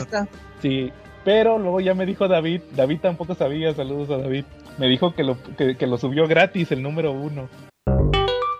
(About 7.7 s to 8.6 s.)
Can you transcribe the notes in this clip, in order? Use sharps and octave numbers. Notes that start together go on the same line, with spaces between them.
C2
G1
G4
B4
D6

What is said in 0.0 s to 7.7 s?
está. Sí. Pero luego ya me dijo David. David tampoco sabía. Saludos a David. Me dijo que lo, que, que lo subió gratis, el número uno.